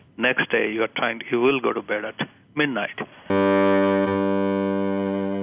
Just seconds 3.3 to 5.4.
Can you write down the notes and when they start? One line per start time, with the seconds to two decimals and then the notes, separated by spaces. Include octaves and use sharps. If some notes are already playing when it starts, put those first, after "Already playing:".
Already playing: G2
4.07 G2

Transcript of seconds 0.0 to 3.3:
next day you are trying you will go to bed at midnight.